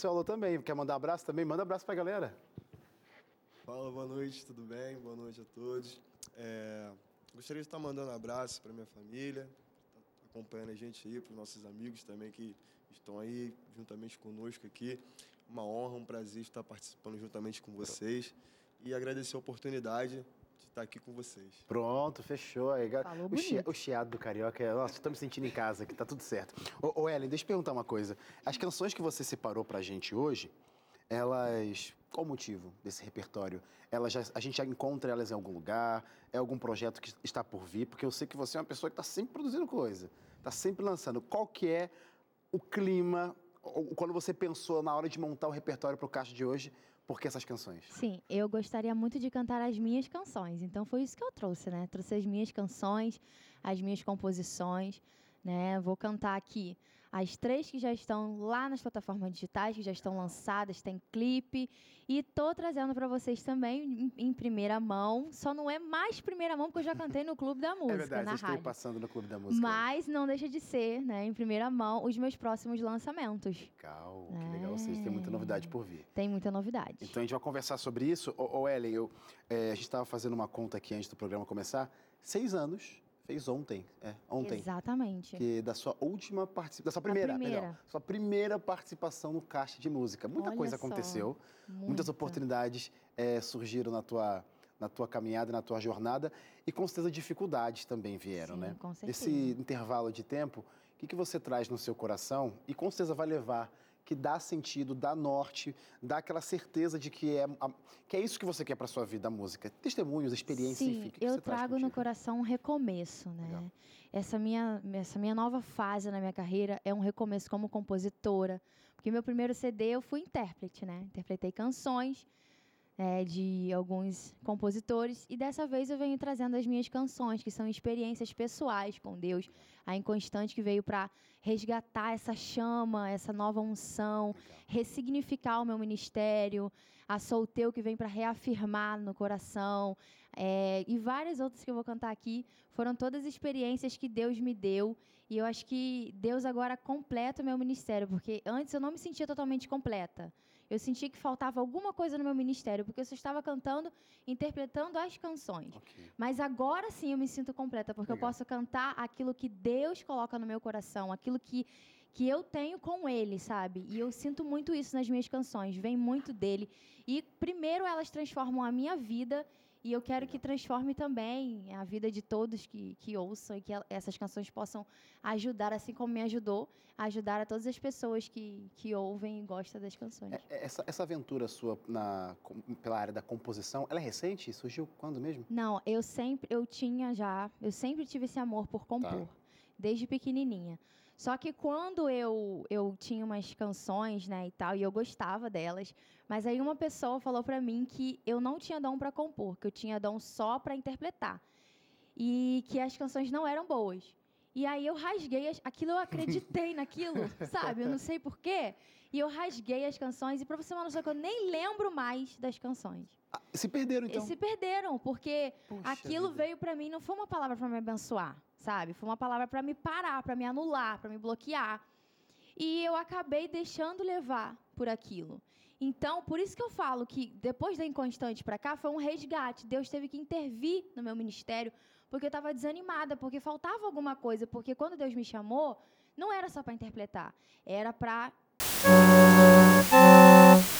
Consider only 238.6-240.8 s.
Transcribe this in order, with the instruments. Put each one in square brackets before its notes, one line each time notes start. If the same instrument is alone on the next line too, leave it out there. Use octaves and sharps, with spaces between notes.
[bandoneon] G2 C#5 [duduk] F#3
[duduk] F#3 [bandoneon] C4 A5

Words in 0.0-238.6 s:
seu alô também. Quer mandar abraço também? Manda abraço pra galera. Fala, boa noite, tudo bem? Boa noite a todos. É, gostaria de estar mandando um abraço para minha família, tá acompanhando a gente aí, para os nossos amigos também que estão aí juntamente conosco aqui. Uma honra, um prazer estar participando juntamente com vocês e agradecer a oportunidade de estar aqui com vocês. Pronto, fechou. Aí, Falou o, bonito. o chiado do carioca, é- nossa, tô me sentindo em casa aqui, tá tudo certo. Ô, ô Ellen, deixa eu perguntar uma coisa. As canções que você separou pra gente hoje, elas. Qual o motivo desse repertório? Elas já, a gente já encontra elas em algum lugar? É algum projeto que está por vir? Porque eu sei que você é uma pessoa que está sempre produzindo coisa, está sempre lançando. Qual que é o clima, quando você pensou na hora de montar o repertório para o caixa de hoje, por que essas canções? Sim, eu gostaria muito de cantar as minhas canções. Então foi isso que eu trouxe, né? Trouxe as minhas canções, as minhas composições, né? Vou cantar aqui as três que já estão lá nas plataformas digitais, que já estão lançadas, tem clipe. E tô trazendo para vocês também em, em primeira mão. Só não é mais primeira mão, porque eu já cantei no Clube da Música, é verdade, na estão rádio. passando no Clube da Música. Mas não deixa de ser, né, em primeira mão, os meus próximos lançamentos. Legal, que legal. Vocês têm muita novidade por vir. Tem muita novidade. Então a gente vai conversar sobre isso. Ô, ô Ellen, eu, é, a gente estava fazendo uma conta aqui antes do programa começar. Seis anos, fez ontem, é, ontem. Exatamente. Que da sua última participação, da sua primeira, primeira. melhor, sua primeira participação no Caixa de Música. Muita Olha coisa só, aconteceu, muitas muita. oportunidades é, surgiram na tua, na tua caminhada, na tua jornada e com certeza dificuldades também vieram, Sim, né? com certeza. Esse intervalo de tempo, o que, que você traz no seu coração e com certeza vai levar que dá sentido, dá norte, dá aquela certeza de que é, que é isso que você quer para sua vida, a música. Testemunhos, experiência, Sim, enfim. que que eu traz trago no coração um recomeço, né? Legal. Essa minha, essa minha nova fase na minha carreira é um recomeço como compositora. Porque meu primeiro CD eu fui intérprete, né? Interpretei canções é, de alguns compositores. E dessa vez eu venho trazendo as minhas canções, que são experiências pessoais com Deus. A Inconstante que veio para resgatar essa chama, essa nova unção, ressignificar o meu ministério. A Solteu que vem para reafirmar no coração. É, e várias outras que eu vou cantar aqui foram todas experiências que Deus me deu. E eu acho que Deus agora completa o meu ministério, porque antes eu não me sentia totalmente completa. Eu sentia que faltava alguma coisa no meu ministério, porque eu só estava cantando, interpretando as canções. Ok. Mas agora sim eu me sinto completa, porque Legal. eu posso cantar aquilo que Deus coloca no meu coração, aquilo que, que eu tenho com Ele, sabe? E eu sinto muito isso nas minhas canções, vem muito dele. E primeiro elas transformam a minha vida. E eu quero que transforme também a vida de todos que, que ouçam e que essas canções possam ajudar, assim como me ajudou, a ajudar a todas as pessoas que, que ouvem e gostam das canções. É- é- Essa, essa aventura sua na, pela área da composição, ela é recente? Surgiu quando mesmo? Não, eu sempre, eu tinha já, eu sempre tive esse amor por compor. desde pequenininha. Só que quando eu, eu tinha umas canções, né, e tal, e eu gostava delas, mas aí uma pessoa falou para mim que eu não tinha dom para compor, que eu tinha dom só para interpretar. E que as canções não eram boas. E aí eu rasguei as, aquilo, eu acreditei naquilo, sabe? Eu não sei porquê. E eu rasguei as canções, e para você ter uma noção que eu nem lembro mais das canções. Ah, se perderam, então? E se perderam, porque Puxa aquilo vida. veio para mim, não foi uma palavra para me abençoar sabe? Foi uma palavra para me parar, para me anular, para me bloquear. E eu acabei deixando levar por aquilo. Então, por isso que eu falo que depois da inconstante para cá foi um resgate. Deus teve que intervir no meu ministério, porque eu estava desanimada, porque faltava alguma coisa. Porque quando Deus me chamou, não era só para interpretar, era para